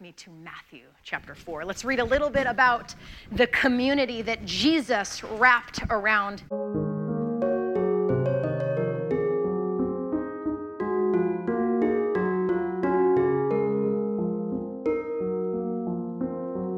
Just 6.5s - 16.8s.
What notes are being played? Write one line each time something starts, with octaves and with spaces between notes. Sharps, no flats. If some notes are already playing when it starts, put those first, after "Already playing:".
Already playing: G#3 C#5
D#3
A#3
F#4 C#5
F#3 G#4
C3 C5
C#5
D#3 D#5
C#5
F3 A#4
C4 G#4
F#3
C4
D#4
D#4
G#3 F#4
F3 F4
A#3 F#4
D#4 G#4
F#3 F#4
F#3 F4
C#4 F#4
C#3 G#4
G#3 A#4
G#3
F3
C4
D#4 A#4
F#3
A#3
F3
C4
F#3